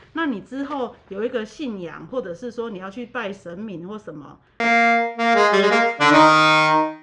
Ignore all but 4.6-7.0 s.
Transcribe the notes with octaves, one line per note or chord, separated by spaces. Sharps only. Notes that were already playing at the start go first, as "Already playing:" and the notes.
Already playing: A#3
A#3
G#3
G3
G#3
A#3
D3 D4
D#3 D#4